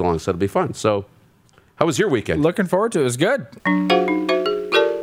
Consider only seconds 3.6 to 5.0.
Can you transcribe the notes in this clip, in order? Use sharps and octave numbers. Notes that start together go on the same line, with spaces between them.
F#3 D4
F4 F#4 G#4 C5 F5 F#5
D#4
F#4 C5 E5
G#4
F4 G4 A4 A#4 D5 A5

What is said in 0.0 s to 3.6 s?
along. So it'll be fun. So how was your weekend? Looking forward to it. It was good.